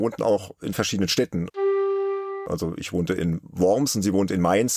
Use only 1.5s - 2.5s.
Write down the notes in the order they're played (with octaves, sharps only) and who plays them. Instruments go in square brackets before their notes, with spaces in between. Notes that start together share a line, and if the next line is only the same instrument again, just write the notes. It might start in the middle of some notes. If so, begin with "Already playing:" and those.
[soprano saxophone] G4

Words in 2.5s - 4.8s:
Also ich wohnte in Worms und sie wohnte in Mainz.